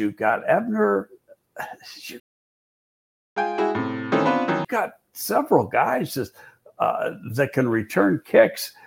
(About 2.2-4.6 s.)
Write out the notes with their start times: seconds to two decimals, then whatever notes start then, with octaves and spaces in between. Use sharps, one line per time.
3.36 G#3 F4 G5 G#5
3.58 G#3 E4 F#4 G#4
3.75 A2 C3
4.12 D#3 E3 A3 C4 C#4
4.25 B3 C4 D4 F4 B4
4.48 D#3 E3 F#3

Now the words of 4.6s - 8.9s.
got several guys just uh, that can return kicks.